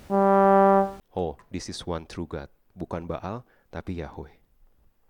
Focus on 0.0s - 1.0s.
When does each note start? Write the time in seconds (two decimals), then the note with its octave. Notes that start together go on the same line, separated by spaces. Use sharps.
0.11 G3